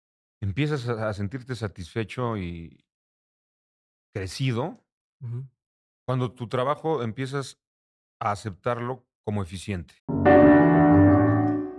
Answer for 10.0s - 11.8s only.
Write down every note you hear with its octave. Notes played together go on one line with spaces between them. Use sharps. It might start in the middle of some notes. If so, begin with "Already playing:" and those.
F#1
C#3 D4 F#4
D2
E3
D2
G2
A1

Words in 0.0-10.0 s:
empiezas a sentirte satisfecho y crecido cuando tu trabajo empiezas a aceptarlo como eficiente.